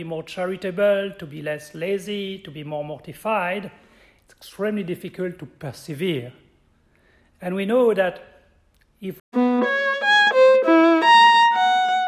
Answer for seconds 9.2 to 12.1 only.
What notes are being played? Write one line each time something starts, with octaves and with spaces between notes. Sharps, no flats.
B3
C#5
G#5
C5
E4
A#5
F#5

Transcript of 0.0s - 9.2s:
more charitable, to be less lazy, to be more mortified. It's extremely difficult to persevere. And we know that if